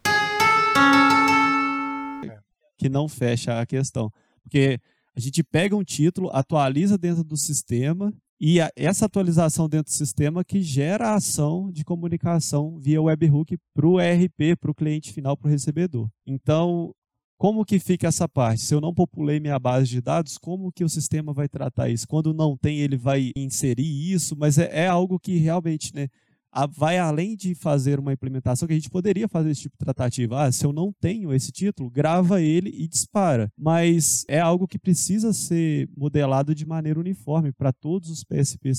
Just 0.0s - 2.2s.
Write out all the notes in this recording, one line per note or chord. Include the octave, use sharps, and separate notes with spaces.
G#4
A4
C#4
A4
A4
A4